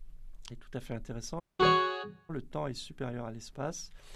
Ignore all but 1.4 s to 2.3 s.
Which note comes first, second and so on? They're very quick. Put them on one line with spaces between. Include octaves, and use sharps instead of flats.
F#4 G#4 C#5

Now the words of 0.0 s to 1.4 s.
est tout à fait intéressant.